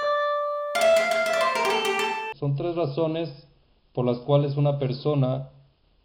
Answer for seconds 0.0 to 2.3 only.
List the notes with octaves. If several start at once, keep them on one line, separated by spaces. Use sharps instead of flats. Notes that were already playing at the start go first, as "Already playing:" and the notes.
Already playing: D5
F5
E5
F5
F5
E5
D5
C5
A#4
G4
A4
G4
A4